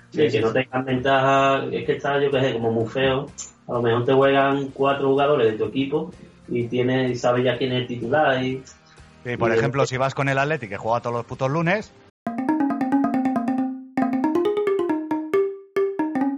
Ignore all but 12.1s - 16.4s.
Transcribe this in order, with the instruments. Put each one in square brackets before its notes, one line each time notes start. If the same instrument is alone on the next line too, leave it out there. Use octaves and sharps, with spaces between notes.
[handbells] A#3
C4
D#4
C#4
A#3
C4
C#4
A#3
C4
C4
A#3
C4
C4
C4
A#3
C4
D#4
F4
G#4
G#4
G4
F4
D#4
D#4
G4
G4
D#4
C4
C#4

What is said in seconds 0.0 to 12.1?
Sí, que sí, no tengan ventaja, es que está, yo que sé, como muy feo, a lo mejor te juegan cuatro jugadores de tu equipo y tienes, y sabes ya quién es el titular y Sí, por Y- ejemplo, si vas con el Atleti que juega todos los putos lunes,